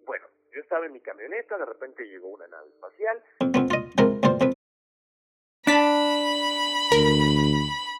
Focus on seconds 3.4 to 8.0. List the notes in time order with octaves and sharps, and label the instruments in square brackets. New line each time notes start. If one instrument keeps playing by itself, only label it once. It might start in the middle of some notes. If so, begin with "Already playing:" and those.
[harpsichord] F2
F2 F3 B3
F4 D#5
C3 F3 G#3 E4 F4 A#4
D2 G2 F4 C5
F2 F3 B4
[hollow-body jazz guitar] D4 [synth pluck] A5 B6 [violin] B5
[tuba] D2 [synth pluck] A#4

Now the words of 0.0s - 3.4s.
Bueno, yo estaba en mi camioneta, de repente llegó una nave espacial,